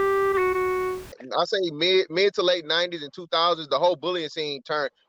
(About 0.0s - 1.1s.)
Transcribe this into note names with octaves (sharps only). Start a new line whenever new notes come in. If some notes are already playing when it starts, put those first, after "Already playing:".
Already playing: G4
G4
F#4
F#4